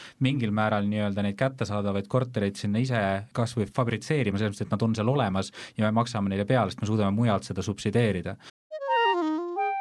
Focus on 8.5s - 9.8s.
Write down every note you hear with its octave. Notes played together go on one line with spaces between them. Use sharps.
D#5
C#5
C5 A#5
A#4
G4
F4
D#4
F4
G#4 G5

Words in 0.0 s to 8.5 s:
mingil määral nii-öelda neid kättesaadavaid kortereid sinna ise kas või fabritseerima, selles mõttes, et nad on seal olemas ja me maksame neile peale, sest me suudame mujalt seda subsideerida.